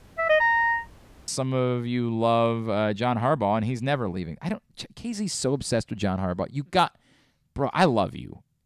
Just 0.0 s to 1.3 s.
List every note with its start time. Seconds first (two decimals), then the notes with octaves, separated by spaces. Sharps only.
0.18 E5
0.29 D#5
0.40 A#5